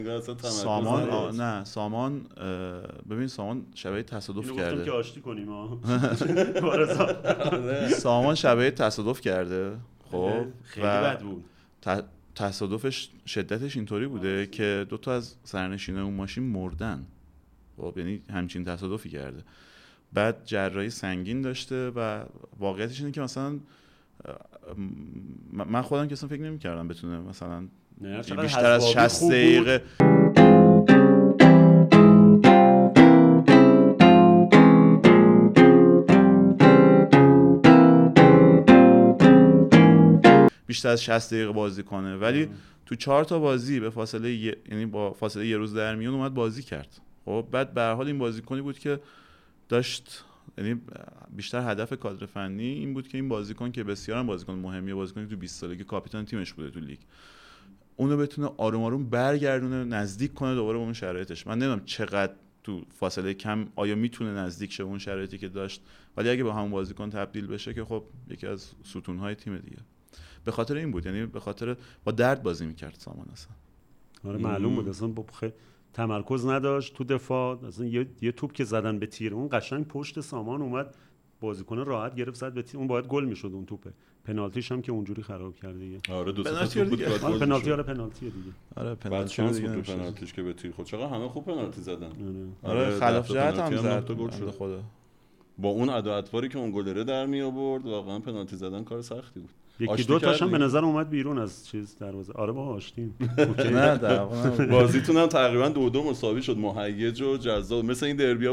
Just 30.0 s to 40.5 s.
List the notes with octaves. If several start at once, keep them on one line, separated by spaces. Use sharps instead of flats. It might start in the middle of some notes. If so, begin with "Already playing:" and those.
Already playing: C#2 C#3 E3 G3
G2 E3 G#3 C4 F4
C#3 G3 C4
E2 E3 G3 C4 E4
G#2 E3 G#3 E4
C3 G3 C4 F4
C3 E3 A#3 E4
C#3 G3 C4 E4
G#2 F3 C4 F4
C3 E3 G#3 C#4
C2 A#2 F3 G#3
C#3 F3 C4
F2 C3 G3
C#3 E3 G3 C4
F2 C#3 F3
C3 E3 A#3 E4
F2 C#3 E3 G3 C4
A#2 G3 C4 F4
E2 C#3 G3 C4
G#2 E3 A#3 C#4
C#3 G3 A#3 F4